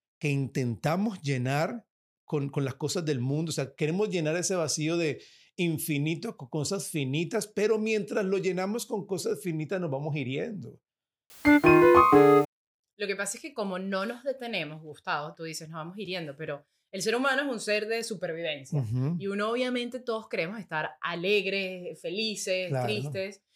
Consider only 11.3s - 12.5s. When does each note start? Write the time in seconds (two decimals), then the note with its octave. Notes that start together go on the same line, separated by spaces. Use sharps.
11.45 D4 C7
11.64 D#3 F4 D#7
11.82 B4
11.95 C6 C#6 D#6
12.12 D3 G#4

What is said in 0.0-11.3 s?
que intentamos llenar con, con las cosas del mundo. O sea, queremos llenar ese vacío de infinito con cosas finitas, pero mientras lo llenamos con cosas finitas nos vamos hiriendo.